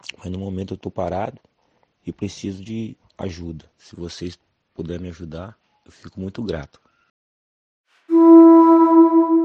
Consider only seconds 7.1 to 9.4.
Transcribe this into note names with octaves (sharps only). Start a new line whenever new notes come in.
E4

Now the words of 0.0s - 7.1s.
mas no momento eu estou parado e preciso de ajuda. Se vocês puderem me ajudar, eu fico muito grato.